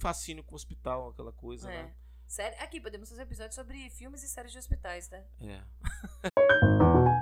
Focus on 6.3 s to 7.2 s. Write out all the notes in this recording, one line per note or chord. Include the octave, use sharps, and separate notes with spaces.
C#5
G6
G#1
E2
B2
G#5